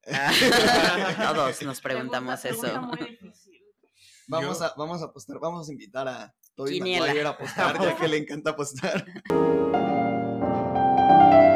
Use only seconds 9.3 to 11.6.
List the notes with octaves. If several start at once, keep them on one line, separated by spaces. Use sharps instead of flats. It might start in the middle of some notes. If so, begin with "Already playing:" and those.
Already playing: F2 E3 G3 C#4 G#4 A#4
A#2 G3 C#4 F5
F2 C3 G3 C4
G5
G5
G2 E3 G3 G5
F5
E5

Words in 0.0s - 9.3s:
Ah, Todos nos preguntamos Pregunta- eso. pregunta muy difícil. Vamos Yo- a, vamos a apostar, vamos a invitar a Toby. Maguire a apostar, ya que le encanta apostar,